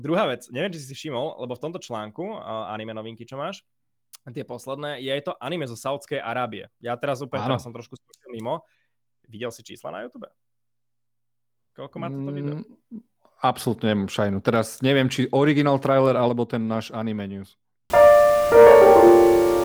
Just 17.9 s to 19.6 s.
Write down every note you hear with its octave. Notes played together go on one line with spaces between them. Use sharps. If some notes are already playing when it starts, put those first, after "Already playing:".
D5 F5
A#4 D5
A4 C#5
G4 A#4
F4 A4